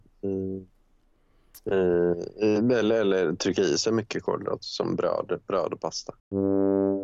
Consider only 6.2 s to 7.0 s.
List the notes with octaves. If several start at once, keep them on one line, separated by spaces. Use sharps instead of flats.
G2